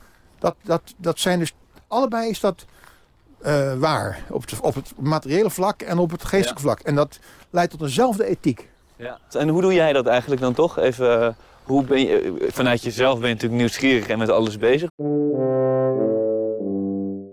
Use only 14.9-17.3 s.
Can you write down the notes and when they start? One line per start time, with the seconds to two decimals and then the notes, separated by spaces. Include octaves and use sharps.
15.00 D3
15.32 C3
15.96 A2
16.59 G2